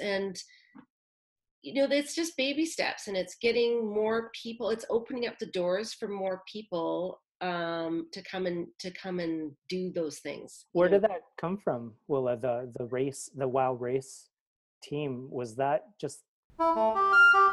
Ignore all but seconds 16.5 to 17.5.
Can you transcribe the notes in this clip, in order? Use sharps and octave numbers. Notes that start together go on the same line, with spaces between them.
E4
A3
G4
F6
G4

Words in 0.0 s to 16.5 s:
And you know it's just baby steps and it's getting more people it's opening up the doors for more people um to come and to come and do those things. Where did that come from willa? The the race the wow race team was that just